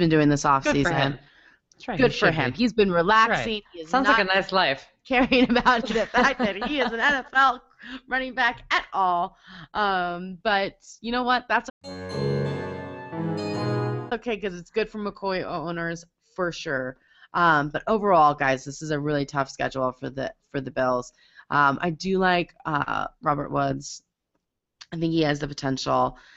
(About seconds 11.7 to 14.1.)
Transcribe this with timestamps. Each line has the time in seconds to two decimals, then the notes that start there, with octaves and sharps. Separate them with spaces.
11.84 F#2 C#4
12.09 C#2 D4 C6
12.45 B2 A5
13.12 G#2 E3
13.37 C#4 D#5 D#7
13.54 B2 G#3 F4